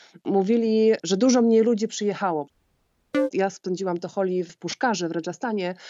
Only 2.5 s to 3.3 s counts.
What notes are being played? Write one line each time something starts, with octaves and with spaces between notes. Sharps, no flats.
D4 C5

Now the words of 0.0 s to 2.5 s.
mówili, że dużo mniej ludzi przyjechało.